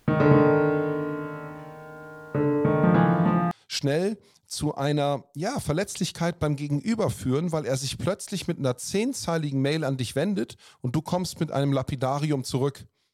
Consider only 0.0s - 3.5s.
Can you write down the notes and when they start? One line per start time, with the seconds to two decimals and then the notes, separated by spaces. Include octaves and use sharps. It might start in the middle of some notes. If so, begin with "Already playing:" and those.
0.08 D#3
0.20 D3
0.31 D#3
2.34 D3
2.65 D#3
2.83 F3
2.94 E3
3.26 F3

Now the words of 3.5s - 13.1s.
schnell zu einer ja, Verletzlichkeit beim Gegenüber führen, weil er sich plötzlich mit einer zehnzeiligen Mail an dich wendet und du kommst mit einem Lapidarium zurück.